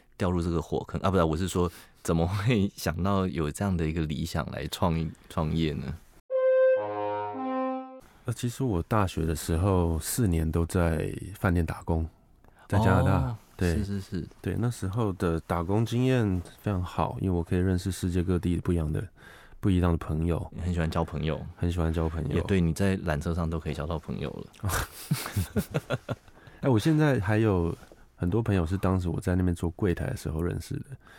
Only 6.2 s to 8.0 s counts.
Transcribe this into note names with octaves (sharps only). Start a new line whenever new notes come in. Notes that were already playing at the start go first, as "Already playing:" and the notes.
C5
G#2
C4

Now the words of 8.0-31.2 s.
呃，其实我大学的时候四年都在饭店打工，在加拿大。对，是是是，对，那时候的打工经验非常好，因为我可以认识世界各地不一样的不一样的朋友。很喜欢交朋友，很喜欢交朋友。也对，你在缆车上都可以交到朋友了。哎，我现在还有。很多朋友是当时我在那边做柜台的时候认识的，